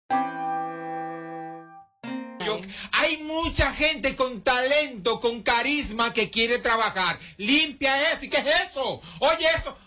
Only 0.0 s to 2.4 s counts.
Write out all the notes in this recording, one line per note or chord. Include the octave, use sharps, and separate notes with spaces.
E3 C4 C#4 B4 G5 D6
A#3 C4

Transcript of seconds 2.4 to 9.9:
ello. Hay mucha gente con talento, con carisma que quiere trabajar. Limpia eso. ¿Y qué es eso? Oye eso.